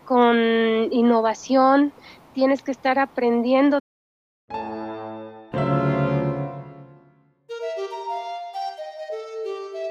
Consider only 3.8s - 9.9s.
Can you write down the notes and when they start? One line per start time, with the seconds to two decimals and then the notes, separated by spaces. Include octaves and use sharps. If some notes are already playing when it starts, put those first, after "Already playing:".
4.50 A2 G#5 A5
5.54 D2 C#3 F3 F#3 B3 F4 C5 E5
7.49 A#4
7.62 E5
7.77 G4
7.91 A#5
8.09 F5
8.54 G5
8.78 D#5
8.97 D#5
9.11 A4
9.44 G4
9.73 E5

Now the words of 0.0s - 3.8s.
con innovación. Tienes que estar aprendiendo